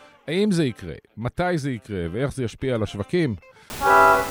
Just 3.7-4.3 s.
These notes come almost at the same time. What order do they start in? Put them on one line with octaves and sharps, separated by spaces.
C#4 G4 B4 E5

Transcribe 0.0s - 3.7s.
האם זה יקרה? מתי זה יקרה? ואיך זה ישפיע על השווקים?